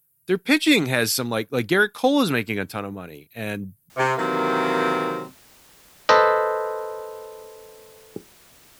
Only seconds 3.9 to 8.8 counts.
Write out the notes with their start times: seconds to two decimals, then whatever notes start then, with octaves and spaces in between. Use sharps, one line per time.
3.97 C3
4.18 C3 D#3 E3 F#3 A#3 C4
6.09 A4 B4 C5 D#5